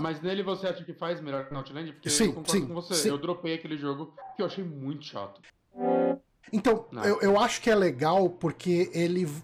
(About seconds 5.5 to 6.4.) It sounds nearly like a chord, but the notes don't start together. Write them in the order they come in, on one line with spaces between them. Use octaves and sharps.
G3 B3 F3 C#4